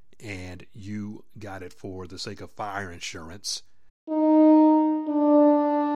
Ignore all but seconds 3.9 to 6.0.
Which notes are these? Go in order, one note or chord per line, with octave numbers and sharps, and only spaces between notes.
D#4
D4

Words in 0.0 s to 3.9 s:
and you got it for the sake of fire insurance,